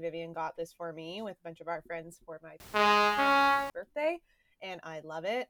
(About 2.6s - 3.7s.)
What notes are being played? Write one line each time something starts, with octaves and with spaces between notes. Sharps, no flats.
G#3
C#4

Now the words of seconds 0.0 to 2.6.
Vivian got this for me with a bunch of our friends for my